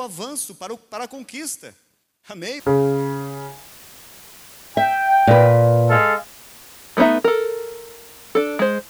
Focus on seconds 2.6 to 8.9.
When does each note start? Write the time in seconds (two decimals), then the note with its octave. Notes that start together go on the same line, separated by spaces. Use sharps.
2.66 C#3
4.77 E5 G5
5.27 A#2 B4
5.90 G#3 A4 F5
6.97 A3 B3 D4 D#4 E5
7.24 A4 A#4
8.35 D4 A4
8.59 G#3 C5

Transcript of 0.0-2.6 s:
avanço, para, o, para a conquista. Amém?